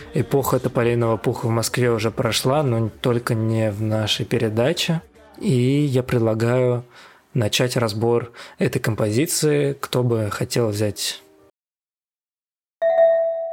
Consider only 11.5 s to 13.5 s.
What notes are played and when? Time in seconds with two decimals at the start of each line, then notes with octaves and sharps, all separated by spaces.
12.82 E5
12.90 F#5
12.98 E5